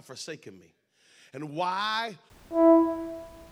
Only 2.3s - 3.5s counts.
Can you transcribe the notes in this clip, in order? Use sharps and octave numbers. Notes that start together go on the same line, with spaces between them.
E4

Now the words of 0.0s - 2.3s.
forsaken me? And why